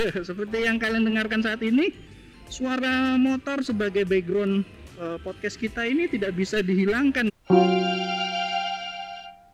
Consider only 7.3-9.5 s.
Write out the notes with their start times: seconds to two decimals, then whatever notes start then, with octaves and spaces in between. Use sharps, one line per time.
7.50 F#3 F4 F5 G5 F6